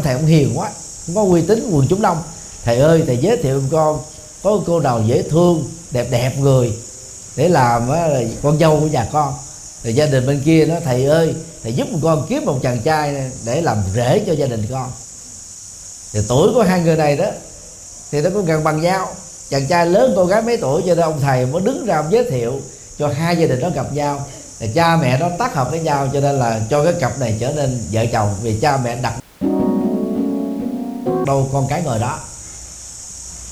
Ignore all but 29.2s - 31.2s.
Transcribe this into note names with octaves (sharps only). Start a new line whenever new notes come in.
G3 C#4 D#4 F#4
F#3 G#3 B3
A3 F#4
A3 A#3 C#4
A#3 B3
E3 A#3 C4 F#4 C5